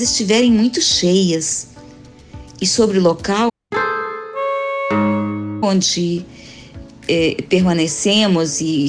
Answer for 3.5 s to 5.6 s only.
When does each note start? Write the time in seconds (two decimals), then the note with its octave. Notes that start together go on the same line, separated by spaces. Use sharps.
3.72 G#4 A4 C5
4.36 C#5
4.90 G#2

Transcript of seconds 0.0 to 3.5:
estiverem muito cheias. E sobre o local